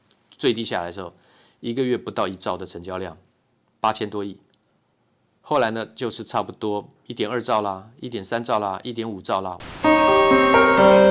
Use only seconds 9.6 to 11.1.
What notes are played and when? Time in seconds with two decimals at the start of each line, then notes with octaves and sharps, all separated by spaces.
9.84 D#4 C#5
10.08 G4
10.31 C4
10.54 A#4
10.77 G3 C5